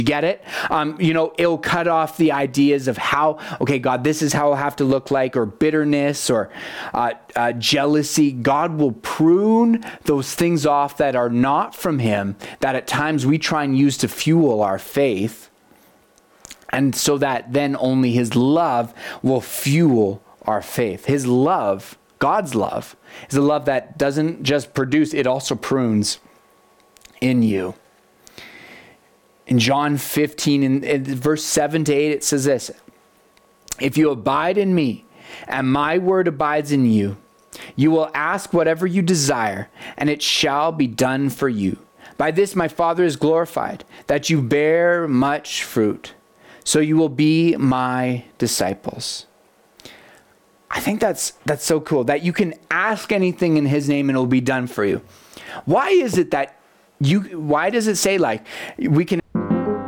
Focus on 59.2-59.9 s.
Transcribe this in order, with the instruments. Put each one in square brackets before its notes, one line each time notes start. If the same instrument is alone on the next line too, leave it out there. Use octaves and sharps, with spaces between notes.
[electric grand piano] G2 [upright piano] F3
[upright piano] F3 [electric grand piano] C4
[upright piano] G#3 [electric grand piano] C4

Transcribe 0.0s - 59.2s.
get it? Um, you know, it'll cut off the ideas of how, okay, God, this is how it'll have to look like, or bitterness or uh, uh, jealousy. God will prune those things off that are not from Him that at times we try and use to fuel our faith and so that then only His love will fuel our faith. His love, God's love, is a love that doesn't just produce, it also prunes in you. In John 15, in, in verse 7 to 8, it says this If you abide in me, and my word abides in you, you will ask whatever you desire, and it shall be done for you. By this my Father is glorified, that you bear much fruit so you will be my disciples. I think that's that's so cool that you can ask anything in his name and it'll be done for you. Why is it that you why does it say like we can